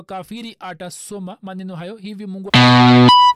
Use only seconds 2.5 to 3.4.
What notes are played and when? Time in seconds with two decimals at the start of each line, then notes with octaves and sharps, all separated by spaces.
2.55 B2
3.09 B5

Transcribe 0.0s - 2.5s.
kafiri atasoma maneno hayo. Hivi mungu